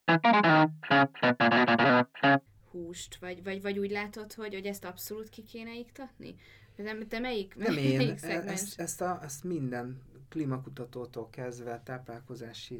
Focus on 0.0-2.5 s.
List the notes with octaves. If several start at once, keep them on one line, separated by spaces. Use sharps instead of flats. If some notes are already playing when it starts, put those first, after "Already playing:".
E3
A#3
G#3
E3
D#3
C#3
B2
A#2
A#2
B2
A#2
A#2
C#3
B2
C#3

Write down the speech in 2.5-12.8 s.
húst, vagy, vagy, vagy úgy látod, hogy, hogy ezt abszolút ki kéne iktatni? Te, te melyik, nem melyik én, ezt, ezt, a, ezt minden klímakutatótól kezdve, táplálkozási